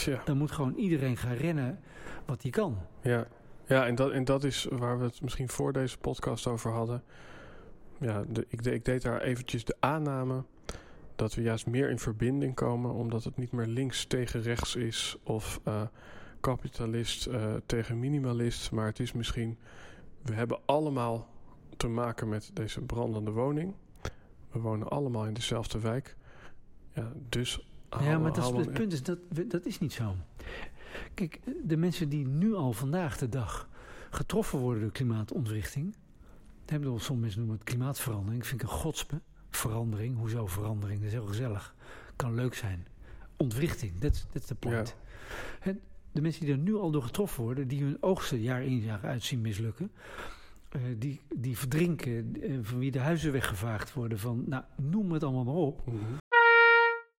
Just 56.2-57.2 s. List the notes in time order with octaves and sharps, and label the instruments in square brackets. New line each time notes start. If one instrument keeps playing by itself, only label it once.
[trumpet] A#4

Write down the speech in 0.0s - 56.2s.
Dan moet gewoon iedereen gaan rennen wat hij kan. Ja, ja en, dat, en dat is waar we het misschien voor deze podcast over hadden. Ja, de, ik, de, ik deed daar eventjes de aanname dat we juist meer in verbinding komen... omdat het niet meer links tegen rechts is of... Uh, kapitalist uh, tegen minimalist, maar het is misschien. We hebben allemaal te maken met deze brandende woning. We wonen allemaal in dezelfde wijk. Ja, dus. Ja, maar dat is, het punt is dat dat is niet zo. Kijk, de mensen die nu al vandaag de dag getroffen worden door klimaatontwrichting. Hebben we sommige mensen noemen het klimaatverandering. Ik vind ik een godspe. Verandering, hoezo verandering? Dat is heel gezellig. Kan leuk zijn. Ontwrichting, dat is de point. De mensen die er nu al door getroffen worden, die hun oogsten jaar in jaar uit zien mislukken, uh, die, die verdrinken, uh, van wie de huizen weggevaagd worden, van, nou, noem het allemaal maar op. Mhm.